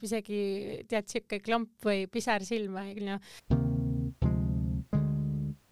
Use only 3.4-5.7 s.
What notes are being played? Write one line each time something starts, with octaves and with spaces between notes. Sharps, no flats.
D2 C3 D#3 A#3
D2 C3 F3 G#3
D2 D3 G#3